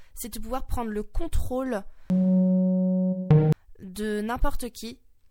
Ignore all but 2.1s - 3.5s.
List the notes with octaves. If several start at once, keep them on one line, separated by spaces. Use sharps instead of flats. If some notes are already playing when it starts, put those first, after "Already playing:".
Already playing: F#3
D#3